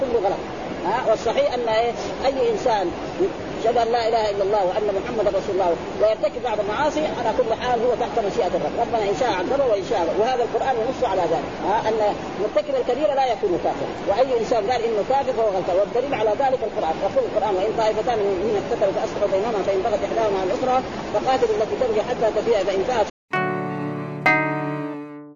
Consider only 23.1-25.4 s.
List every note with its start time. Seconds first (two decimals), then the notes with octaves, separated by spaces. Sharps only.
23.33 D2 A#2 D3 F#3 F#4
24.26 D3 D#4 F#5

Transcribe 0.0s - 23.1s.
كله غلط. ها والصحيح أن إيه أي إنسان شهد أن لا إله إلا الله وأن محمدا رسول الله. ويرتكب بعض المعاصي على كل حال هو تحت مشيئة الرب، ربنا إن شاء عذبه وإن شاء وهذا القرآن ينص على ذلك، ها أن مرتكب الكبيره لا يكون كافرا، وأي إنسان قال إنه كافر فهو غلطان، والدليل على ذلك القرآن، يقول القرآن وإن طائفتان من اقتتلوا فاصلحوا بينهما فإن بغت إحداهما على الأخرى فقاتلوا التي تبغي حتى تفيء فإن فاءت